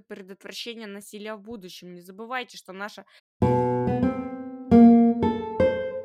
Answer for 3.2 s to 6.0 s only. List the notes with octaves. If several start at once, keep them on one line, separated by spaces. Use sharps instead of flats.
B2
B3
C4
A#3
A4
C5